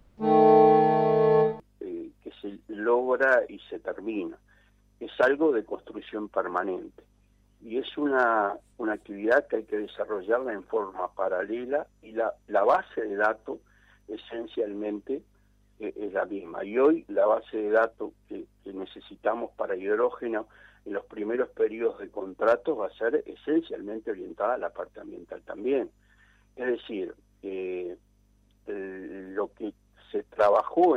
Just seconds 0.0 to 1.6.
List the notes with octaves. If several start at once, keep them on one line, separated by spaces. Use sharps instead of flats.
D#3 A3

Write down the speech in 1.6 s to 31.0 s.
eh, que se logra y se termina, es algo de construcción permanente. Y es una, una actividad que hay que desarrollarla en forma paralela y la, la base de datos esencialmente eh, es la misma. Y hoy la base de datos que necesitamos para hidrógeno en los primeros periodos de contratos va a ser esencialmente orientada a la parte ambiental también. Es decir, eh, lo que se trabajó